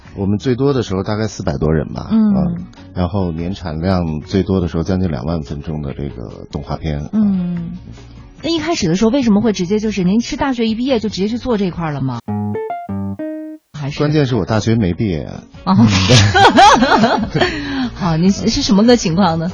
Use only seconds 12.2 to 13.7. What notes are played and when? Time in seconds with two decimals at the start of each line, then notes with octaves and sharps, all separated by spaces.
12.28 G#2
12.55 A4
12.70 F5
12.89 G2
13.19 D#4